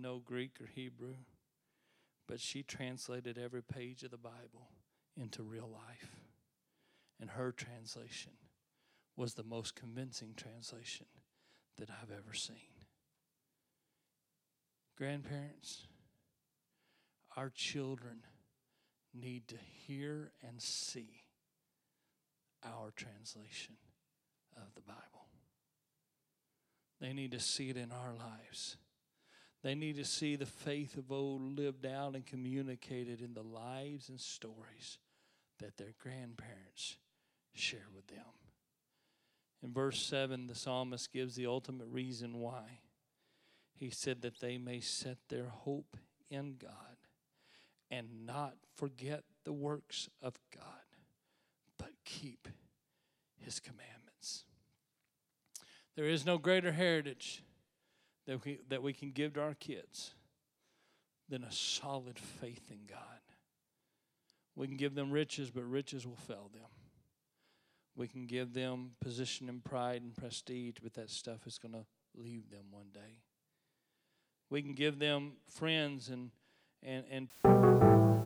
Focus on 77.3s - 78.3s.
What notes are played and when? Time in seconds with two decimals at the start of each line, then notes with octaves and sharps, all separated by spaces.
77.44 B2 G3 G4 A4
77.63 F#4 G#4
77.81 A2 E3 G3 G4 A4